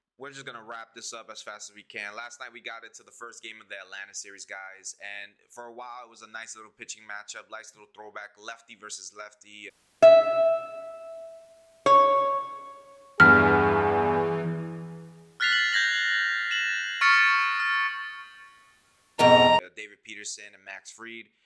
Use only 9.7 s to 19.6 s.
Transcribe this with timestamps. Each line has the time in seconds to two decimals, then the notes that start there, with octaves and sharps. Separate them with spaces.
10.02 E5
11.86 C#5
13.20 E2 G2 E3 G#4 F6 B6
15.40 F6 F#6 A6 B6 C7 F7
15.52 F#7
15.73 G6 G#6 A#6 F#7
16.50 A6 E7 F#7
17.01 C#6 D#6 F6 A6 B6 C#7
17.60 F6
19.19 F2 G#2 B2 A#5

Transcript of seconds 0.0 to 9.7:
we're just gonna wrap this up as fast as we can. Last night we got into the first game of the Atlanta series, guys, and for a while it was a nice little pitching matchup, nice little throwback, lefty versus lefty,